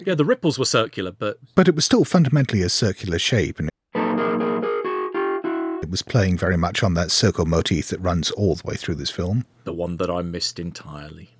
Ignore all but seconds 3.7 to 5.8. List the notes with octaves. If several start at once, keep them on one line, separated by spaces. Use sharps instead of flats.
A#2 F#3 A#3 D#4 A4 B4
G#4 A#4
G#4 A#4
G#4 A#4
F#4 G#4
F4 G4
E4 F#4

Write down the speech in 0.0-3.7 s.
Yeah, the ripples were circular, but But it was still fundamentally a circular shape, and